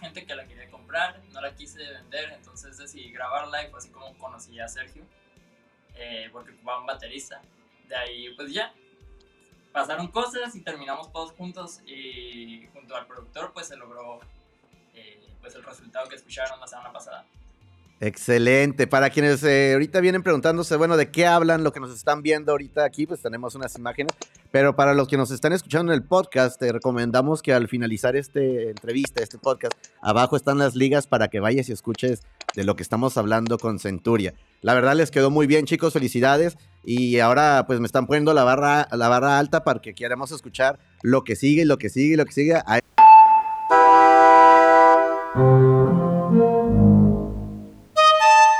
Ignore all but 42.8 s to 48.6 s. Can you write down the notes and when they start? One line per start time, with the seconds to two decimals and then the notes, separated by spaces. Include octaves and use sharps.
42.98 A5
43.70 E4 G4 B4
45.35 C3
45.88 F3
46.32 A#3
46.70 G#1
47.96 D#5
48.20 A5